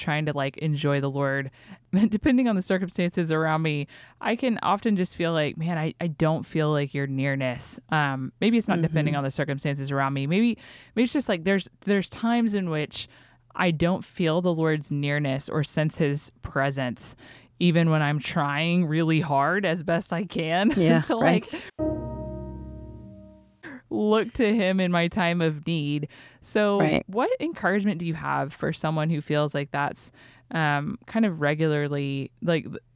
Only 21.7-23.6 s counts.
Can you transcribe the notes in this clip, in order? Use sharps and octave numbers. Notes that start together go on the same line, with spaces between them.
C2 G2 A#2 D#4